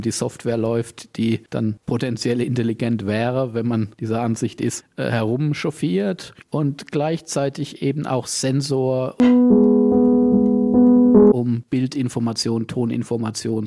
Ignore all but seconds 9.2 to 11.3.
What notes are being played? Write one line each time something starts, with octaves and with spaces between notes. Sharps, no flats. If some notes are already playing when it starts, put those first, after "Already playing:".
Already playing: B3
G#3
B3
G#3
B3
G#3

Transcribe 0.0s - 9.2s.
die Software läuft, die dann potenziell intelligent wäre, wenn man dieser Ansicht ist, äh, herumchauffiert und gleichzeitig eben auch Sensor,